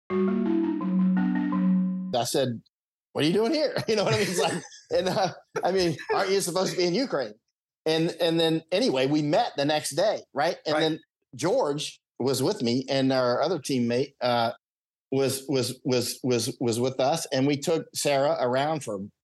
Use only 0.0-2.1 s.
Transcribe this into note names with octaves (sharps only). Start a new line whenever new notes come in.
G3 F#4
A#3 F4
D4 E4
D4 D#4
F#3
F#3
B3 D4
D4
F#3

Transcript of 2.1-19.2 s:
I said, "What are you doing here?" You know what I mean? It's like, and uh, I mean, aren't you supposed to be in Ukraine? And and then anyway, we met the next day, right? And right. then George was with me, and our other teammate uh, was was was was was with us, and we took Sarah around for.